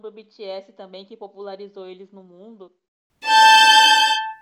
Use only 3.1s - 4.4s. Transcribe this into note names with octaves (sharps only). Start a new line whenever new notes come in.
A5 G6